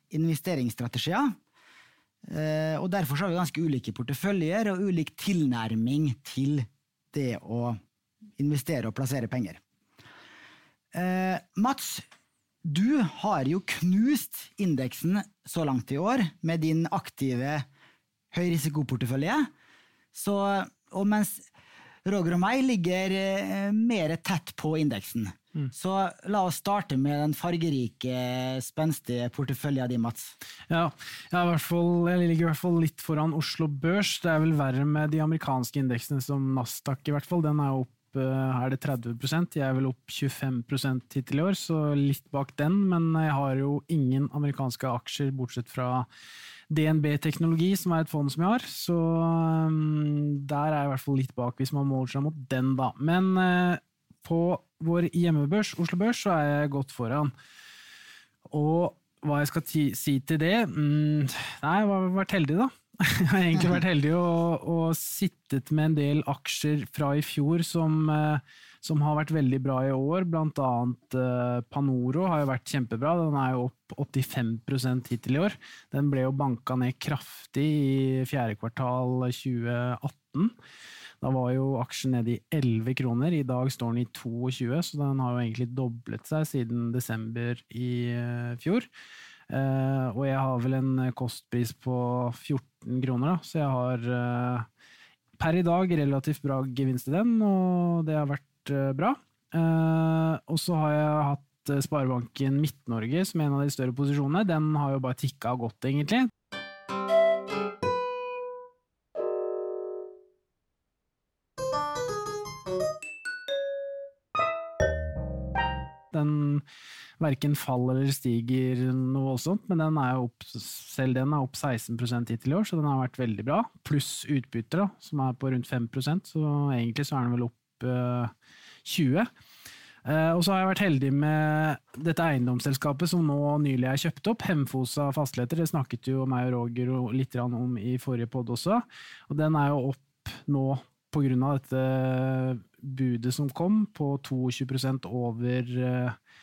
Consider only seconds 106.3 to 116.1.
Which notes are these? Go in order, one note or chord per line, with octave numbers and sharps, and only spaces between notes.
D5 G5
G3 C4
E5
G3 G#4 A4 E5
B4
F#4 G#4 A#4 D5 D#5
C5
D4
B4
G#4
G#4
C6
F#3
D#5
E7
F#6
C#5
E5 D#6
D#2 C#5 D#5
C2 D#3 F3
G5 A#5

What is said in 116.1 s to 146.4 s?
Den verken faller eller stiger noe voldsomt, men den er jo opp, selv den er opp 16 hittil i år, så den har vært veldig bra. Pluss utbytter, da, som er på rundt 5% så egentlig så er den vel opp eh, 20 Eh, og så har jeg vært heldig med dette eiendomsselskapet som nå nylig er kjøpt opp, Hemfosa Fastligheter. Det snakket jo meg og Roger litt om i forrige pod også. Og den er jo opp nå pga. dette budet som kom, på 22% over, eh,